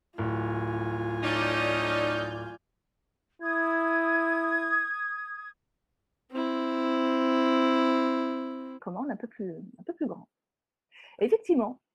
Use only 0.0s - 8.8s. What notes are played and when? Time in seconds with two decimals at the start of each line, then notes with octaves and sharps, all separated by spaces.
0.18 D1 F4 G#5
1.23 A3 C#4 D#4 D5 F6 G6
3.42 E4 D#6 G#6
6.32 C4 E4